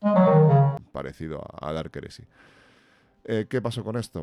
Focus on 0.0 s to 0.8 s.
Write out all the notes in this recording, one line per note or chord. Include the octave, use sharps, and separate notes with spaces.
G#3
F#3
D#3
C#3